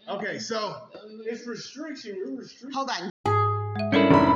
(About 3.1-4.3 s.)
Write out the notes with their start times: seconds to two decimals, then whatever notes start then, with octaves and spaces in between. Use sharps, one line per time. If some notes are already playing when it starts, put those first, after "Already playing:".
3.26 G#2 G#4
3.76 G#3 E5
3.92 G3 C#4 D4 E4 A4 A#4
4.11 F1 D#4 B5